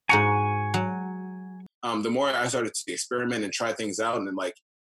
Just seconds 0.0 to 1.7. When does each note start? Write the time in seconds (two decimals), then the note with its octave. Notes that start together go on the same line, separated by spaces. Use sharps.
0.09 G#2 F#4 G#5 A#5 C#6
0.74 F#3